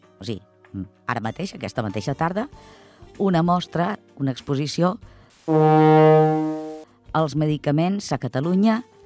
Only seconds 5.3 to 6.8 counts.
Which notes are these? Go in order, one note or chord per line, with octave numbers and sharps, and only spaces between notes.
D#3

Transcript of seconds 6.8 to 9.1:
els medicaments a Catalunya,